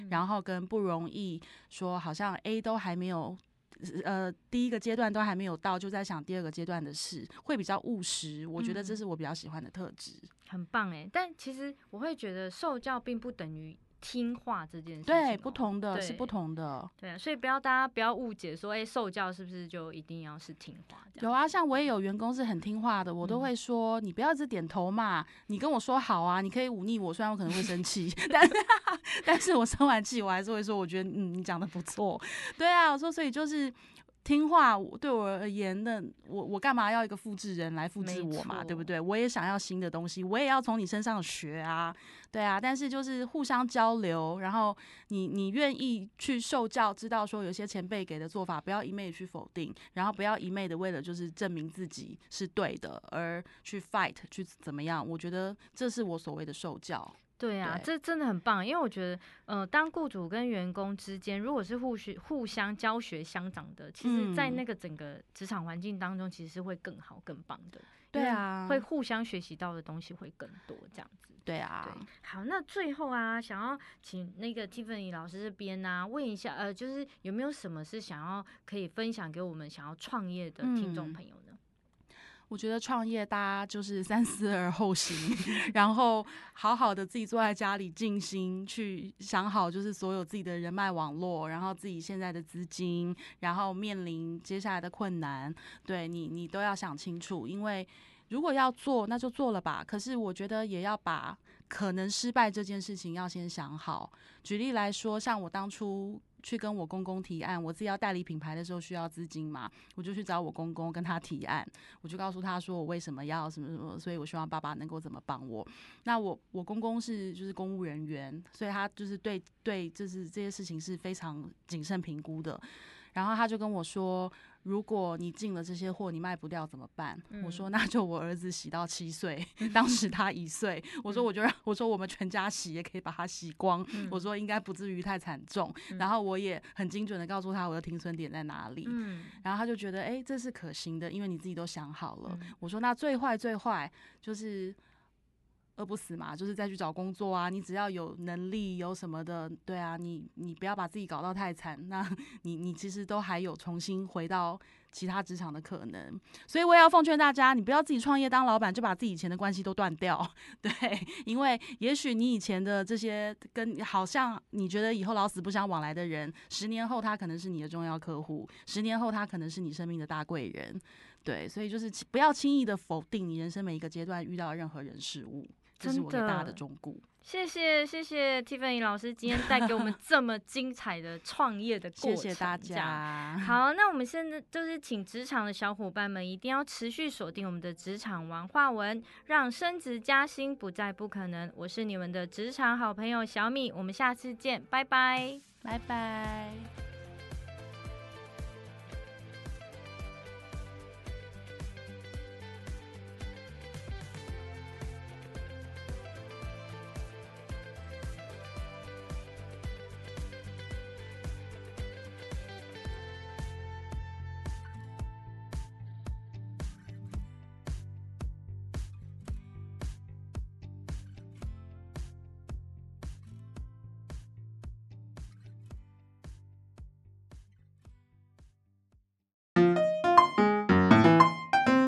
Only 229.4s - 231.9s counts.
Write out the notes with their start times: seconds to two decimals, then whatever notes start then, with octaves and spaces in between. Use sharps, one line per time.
229.56 F3
229.76 D#5
230.04 F4
230.17 C6
230.38 G#3
230.69 F#2
230.91 A2
231.04 E3
231.20 C6
231.53 G5
231.66 C4